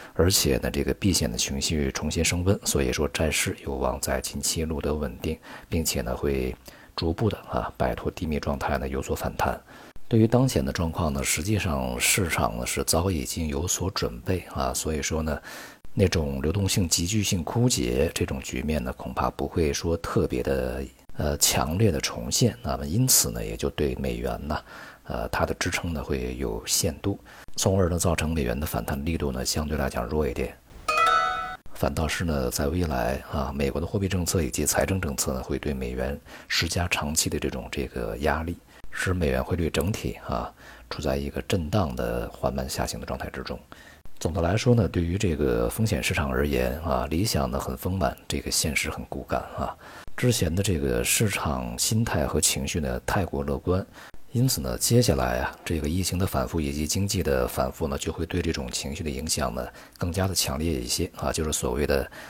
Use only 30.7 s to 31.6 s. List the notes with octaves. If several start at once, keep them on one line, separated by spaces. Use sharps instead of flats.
D#5
E5
F#5